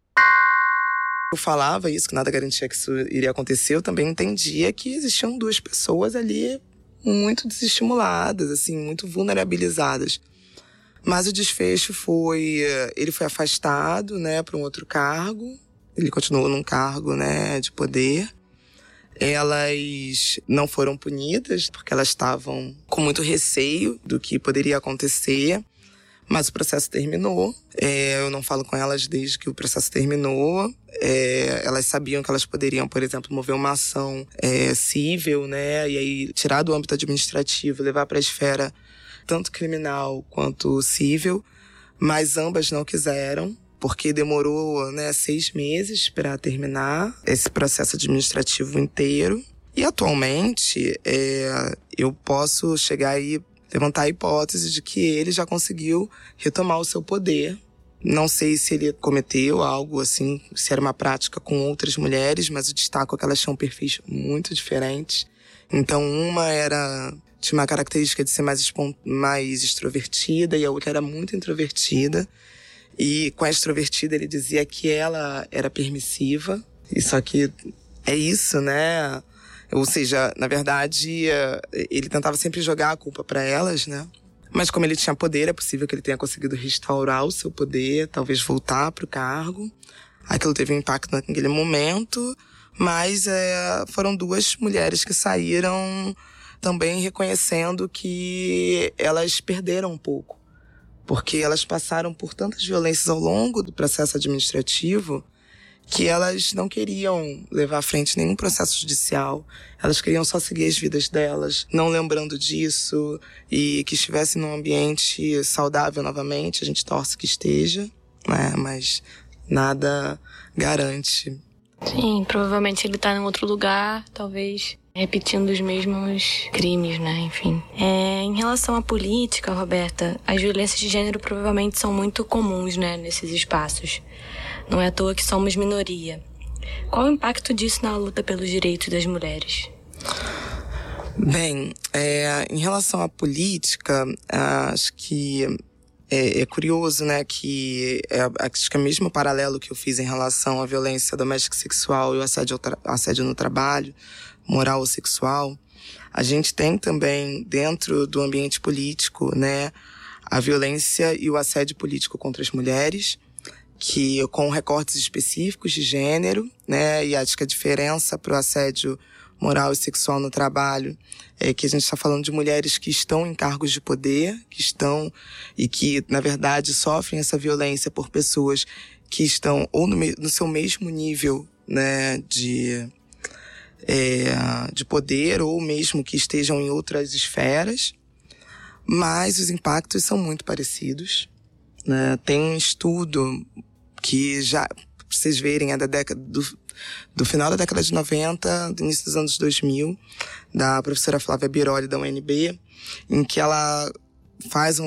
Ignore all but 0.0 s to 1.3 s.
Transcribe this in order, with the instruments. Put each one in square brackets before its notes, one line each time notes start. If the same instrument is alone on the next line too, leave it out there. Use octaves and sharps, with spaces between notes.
[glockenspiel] C6 C#6 F#6 G6 A#6 C7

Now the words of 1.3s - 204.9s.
eu falava isso, que nada garantia que isso iria acontecer, eu também entendia que existiam duas pessoas ali muito desestimuladas, assim, muito vulnerabilizadas. Mas o desfecho foi, eh, ele foi afastado, né, para um outro cargo. Ele continuou num cargo, né, de poder. Elas não foram punidas porque elas estavam com muito receio do que poderia acontecer. Mas o processo terminou. É, eu não falo com elas desde que o processo terminou. É, elas sabiam que elas poderiam, por exemplo, mover uma ação é, civil, né? E aí tirar do âmbito administrativo, levar para a esfera tanto criminal quanto civil, mas ambas não quiseram, porque demorou né, seis meses para terminar esse processo administrativo inteiro. E atualmente é, eu posso chegar e levantar a hipótese de que ele já conseguiu retomar o seu poder. Não sei se ele cometeu algo assim, se era uma prática com outras mulheres, mas eu destaco que elas tinham perfis muito diferentes. Então, uma era tinha uma característica de ser mais, mais extrovertida e a outra era muito introvertida. E com a extrovertida ele dizia que ela era permissiva. E só que é isso, né? Ou seja, na verdade, ele tentava sempre jogar a culpa para elas, né? Mas como ele tinha poder, é possível que ele tenha conseguido restaurar o seu poder, talvez voltar para o cargo. Aquilo teve um impacto naquele momento, mas é, foram duas mulheres que saíram também reconhecendo que elas perderam um pouco. Porque elas passaram por tantas violências ao longo do processo administrativo que elas não queriam levar à frente nenhum processo judicial. Elas queriam só seguir as vidas delas, não lembrando disso e que estivessem num ambiente saudável novamente. A gente torce que esteja, né? Mas nada garante. Sim, provavelmente ele tá em outro lugar, talvez repetindo os mesmos crimes, né? Enfim. É, em relação à política, Roberta, as violências de gênero provavelmente são muito comuns, né, nesses espaços. Não é à toa que somos minoria. Qual o impacto disso na luta pelos direitos das mulheres? Bem, é, em relação à política, acho que é, é, curioso, né, que é, acho que é o mesmo paralelo que eu fiz em relação à violência doméstica sexual e o assédio, assédio no trabalho, moral ou sexual. A gente tem também dentro do ambiente político, né, a violência e o assédio político contra as mulheres, que com recortes específicos de gênero, né, e acho que a diferença para o assédio moral e sexual no trabalho, é que a gente está falando de mulheres que estão em cargos de poder, que estão e que, na verdade, sofrem essa violência por pessoas que estão ou no, no seu mesmo nível, né, de, é, de poder ou mesmo que estejam em outras esferas, mas os impactos são muito parecidos. Né? Tem um estudo que já, vocês verem, é da década do, do final da década de 90, do início dos anos 2000, da professora Flávia Biroli, da UNB, em que ela faz um